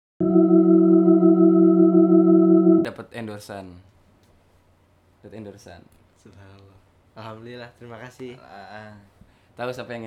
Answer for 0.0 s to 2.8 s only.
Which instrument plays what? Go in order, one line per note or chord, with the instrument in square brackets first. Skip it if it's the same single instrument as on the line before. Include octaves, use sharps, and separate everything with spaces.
[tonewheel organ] F#3 E4